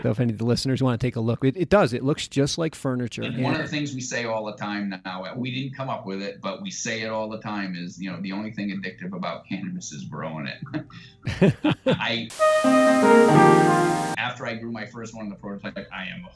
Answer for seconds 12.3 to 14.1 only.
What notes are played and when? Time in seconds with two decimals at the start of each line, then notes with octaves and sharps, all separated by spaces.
12.40 D#5
12.64 C4
12.72 D#5
12.87 C4
13.02 G#3 A#4
13.11 A#3
13.28 D#3
13.35 F3 G4
13.67 F4